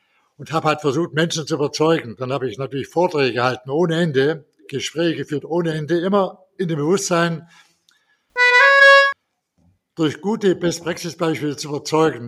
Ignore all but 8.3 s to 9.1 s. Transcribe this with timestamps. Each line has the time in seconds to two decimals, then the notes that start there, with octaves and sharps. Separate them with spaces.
8.38 B4
8.52 B4
8.61 C#5
8.81 C#5